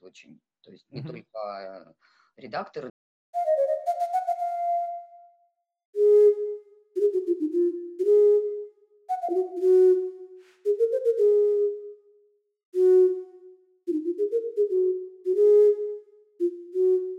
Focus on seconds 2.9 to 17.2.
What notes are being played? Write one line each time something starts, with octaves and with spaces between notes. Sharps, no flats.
F5
D#5
C#5
D#5
F5
F5
F#5
F5
F5
G#4
F#4
G#4
F#4
F4
D#4
F4
F#4
G#4
F#5
F5
F4
F#4
F4
F#4
G#4
A#4
C5
A#4
G#4
F#4
F4
D#4
F4
G#4
A#4
G#4
F#4
F#4
G#4
F4
F#4